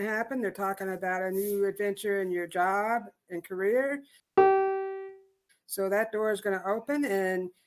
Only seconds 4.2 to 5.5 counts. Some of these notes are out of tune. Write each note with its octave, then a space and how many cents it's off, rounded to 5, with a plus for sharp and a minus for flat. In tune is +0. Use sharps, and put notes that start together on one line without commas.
G4 -25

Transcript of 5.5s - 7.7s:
So that door is going to open, and